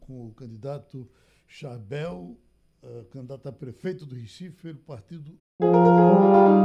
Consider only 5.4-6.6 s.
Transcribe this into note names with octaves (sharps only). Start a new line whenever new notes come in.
F3 G#4
A#4
A#4
G#4
G3
F4
F4
D#4